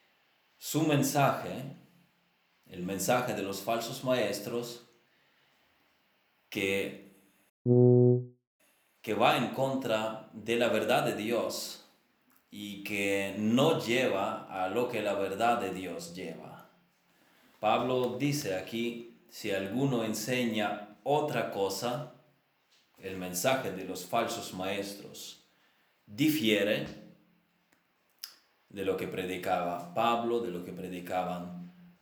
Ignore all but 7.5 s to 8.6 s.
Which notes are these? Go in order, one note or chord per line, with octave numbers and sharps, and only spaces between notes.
B2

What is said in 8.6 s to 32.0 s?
que va en contra de la verdad de Dios y que no lleva a lo que la verdad de Dios lleva. Pablo dice aquí si alguno enseña otra cosa, el mensaje de los falsos maestros difiere de lo que predicaba Pablo, de lo que predicaban